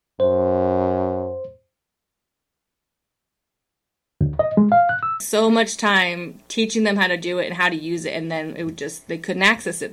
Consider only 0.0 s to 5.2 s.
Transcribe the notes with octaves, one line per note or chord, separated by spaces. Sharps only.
F#2 C5
D2
D#5
G#3
F5
F#6
E6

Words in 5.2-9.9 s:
so much time teaching them how to do it and how to use it. And then it would just, they couldn't access it.